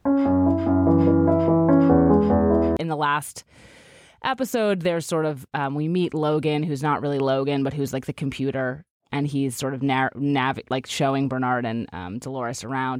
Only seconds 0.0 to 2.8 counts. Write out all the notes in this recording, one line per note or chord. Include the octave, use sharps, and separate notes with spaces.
C#4
F#2
E4
F#2
E3
E3
E4
E3
C#4
E2
G#3
E2
E4